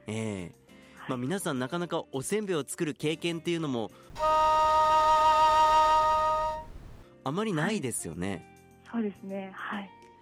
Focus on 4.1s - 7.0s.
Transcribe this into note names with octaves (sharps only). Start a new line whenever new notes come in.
D#5 A#5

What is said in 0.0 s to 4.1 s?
ええ。まあ、皆さんなかなかおせんべいを作る経験っていうのも